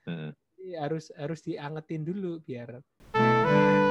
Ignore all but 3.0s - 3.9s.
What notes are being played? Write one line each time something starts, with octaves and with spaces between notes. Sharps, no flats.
B2 A3 E4 A4
D3 G3 D4 B4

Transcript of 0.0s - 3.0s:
Hmm. Hmm. Harus harus diangetin dulu biar